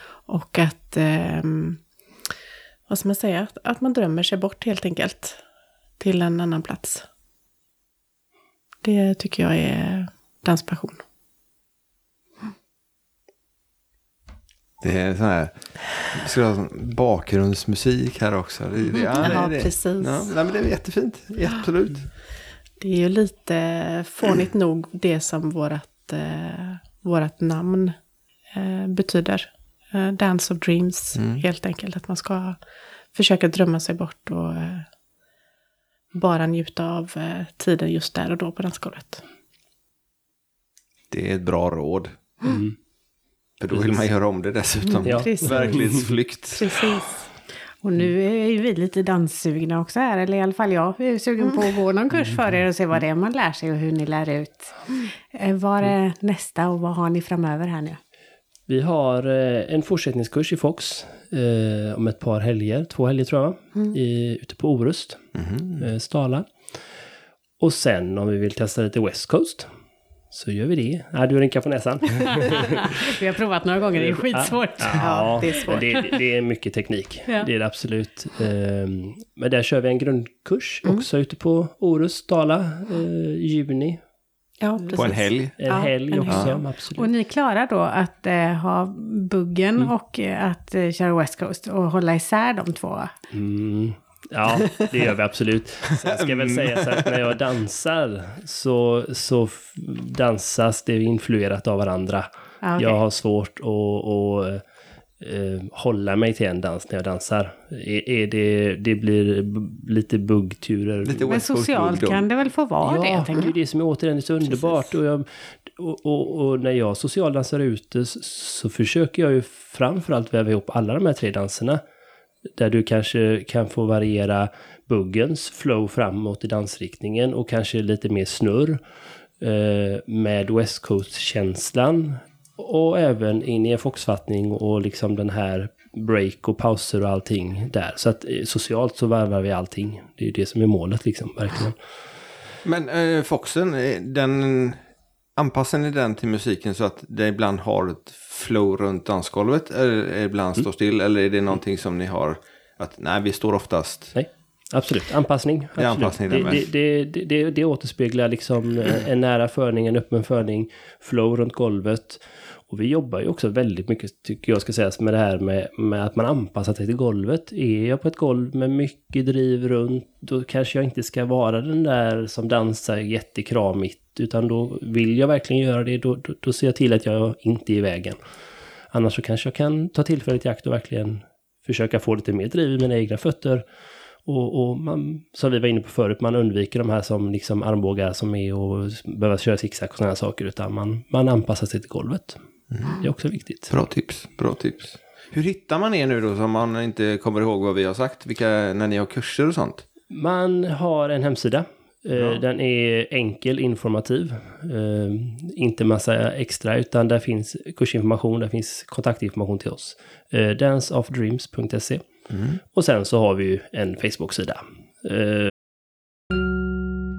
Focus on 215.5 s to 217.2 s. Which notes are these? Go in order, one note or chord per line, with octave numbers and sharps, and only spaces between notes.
C#2 F#3 F#4 F6